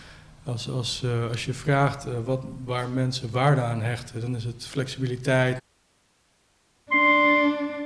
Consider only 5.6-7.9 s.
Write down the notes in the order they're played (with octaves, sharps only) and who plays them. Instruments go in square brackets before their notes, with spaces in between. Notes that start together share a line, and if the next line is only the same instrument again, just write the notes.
[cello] D4 [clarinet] C6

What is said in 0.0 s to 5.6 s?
als, als, als je vraagt wat, waar mensen waarde aan hechten, dan is het flexibiliteit